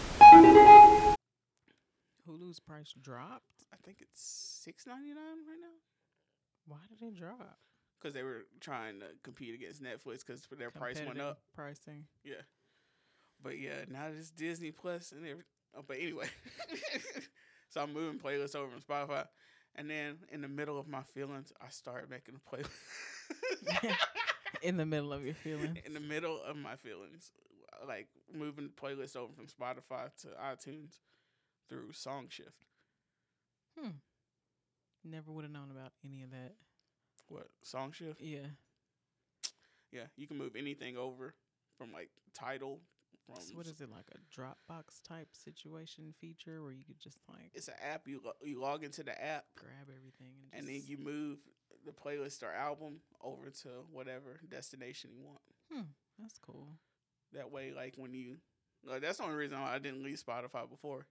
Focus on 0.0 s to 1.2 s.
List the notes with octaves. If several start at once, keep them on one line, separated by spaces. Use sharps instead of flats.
G#5
E4
G4
G#4
G#5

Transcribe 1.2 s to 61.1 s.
Hulu's price dropped. I think it's six ninety nine right now. Why did it drop? Because they were trying to compete against Netflix because their price went up. Pricing. Yeah. But yeah, now it's Disney Plus and everything. Oh, but anyway, so I'm moving playlists over from Spotify, and then in the middle of my feelings, I started making a playlist. in the middle of your feelings. In the middle of my feelings, like moving the playlist over from Spotify to iTunes through SongShift. Hmm. Never would have known about any of that. What SongShift? Yeah. Yeah, you can move anything over from like title from. So what is it like a Dropbox type situation feature where you could just like? It's an app. You lo- you log into the app, grab everything, and, and then you move the playlist or album over to whatever destination you want. Hmm, that's cool. That way, like when you, like, that's the only reason I didn't leave Spotify before.